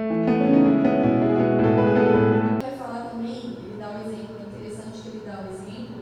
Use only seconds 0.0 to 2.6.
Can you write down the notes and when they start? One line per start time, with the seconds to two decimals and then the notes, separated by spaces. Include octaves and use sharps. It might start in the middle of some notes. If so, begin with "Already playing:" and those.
Already playing: A3
0.10 E3
0.27 A3 B3
0.40 C#4
0.47 C#3
0.53 D#4
0.65 G#3 E4
0.84 B3 C#4
1.03 B2 E4
1.22 G#3 E4
1.29 G#4
1.36 B3 F#4
1.59 A2 A4
1.78 G#3 B4
1.87 G#4
1.95 B3 A4
2.06 A4
2.14 A2 B4
2.33 A3 A4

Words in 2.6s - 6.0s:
vai falar também, ele dá um exemplo interessante que ele dá o exemplo